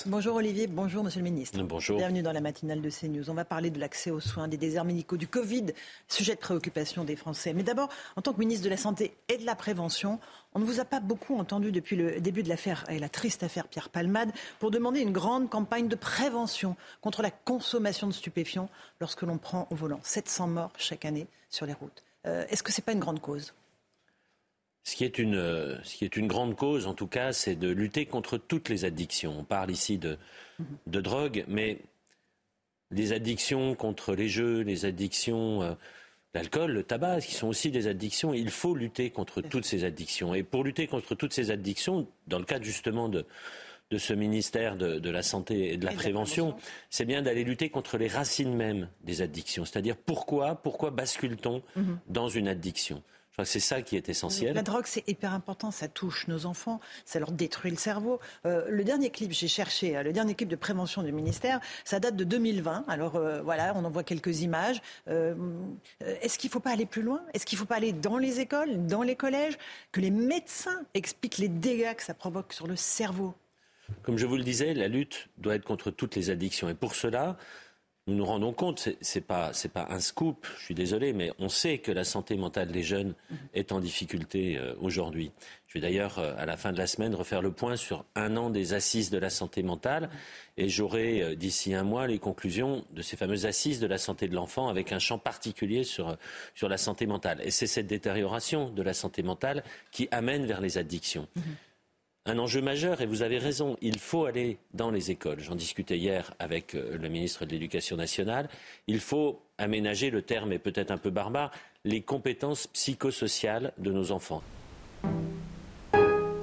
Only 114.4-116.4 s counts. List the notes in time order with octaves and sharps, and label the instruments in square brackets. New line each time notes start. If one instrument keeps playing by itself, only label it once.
[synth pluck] G2 E3 G3
[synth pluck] G2 E3 G3 [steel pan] G#4 G#5